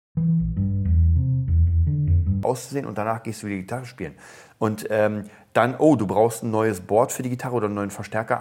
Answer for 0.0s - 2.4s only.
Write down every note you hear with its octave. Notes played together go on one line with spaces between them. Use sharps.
E3
A#1
G2
E2
C3
E2
E2
D3
F2
G2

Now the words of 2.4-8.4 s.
auszusehen und danach gehst du wieder Gitarre spielen. Und ähm, dann, oh, du brauchst ein neues Board für die Gitarre oder einen neuen Verstärker.